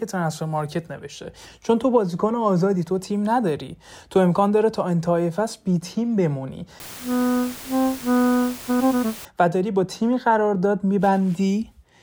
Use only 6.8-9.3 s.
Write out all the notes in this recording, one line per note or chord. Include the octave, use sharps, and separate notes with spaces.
B3
C4
B3
B3
C4
B3
A3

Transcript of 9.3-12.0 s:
و داری با تیمی قرارداد میبندی.